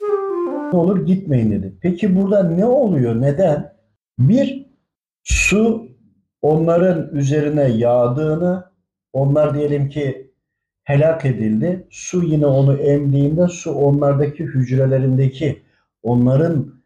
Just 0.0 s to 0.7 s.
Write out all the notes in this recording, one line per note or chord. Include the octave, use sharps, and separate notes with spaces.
G#4
G4
F4
C4
D4